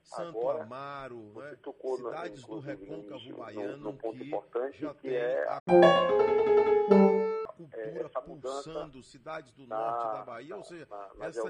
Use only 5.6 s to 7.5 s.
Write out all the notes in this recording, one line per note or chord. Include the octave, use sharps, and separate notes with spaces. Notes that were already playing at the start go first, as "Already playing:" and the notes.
F3 G5
C#5
C5
G#4
A4
G#4
A4
G#4
A4
G#4
G3 A4